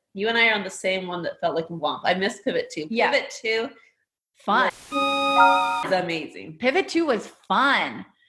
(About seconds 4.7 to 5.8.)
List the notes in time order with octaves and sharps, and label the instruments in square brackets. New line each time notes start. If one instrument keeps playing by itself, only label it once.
[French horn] C#4 [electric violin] D#6
[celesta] F#5 A#5 F6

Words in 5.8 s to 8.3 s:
was amazing. Pivot two was fun